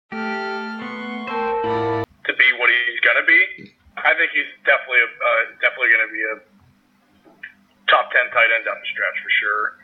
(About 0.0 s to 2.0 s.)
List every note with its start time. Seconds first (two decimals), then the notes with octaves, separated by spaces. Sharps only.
0.12 A3 G4 A4 F6
0.82 B3 C6 C#6
1.27 A#4 C5 G5 A5 E6
1.64 A2 E4 F4 D5 F#5 B5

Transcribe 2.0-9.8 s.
to be what he's gonna be. I think he's definitely a, uh, definitely gonna be a top ten tight end down the stretch for sure.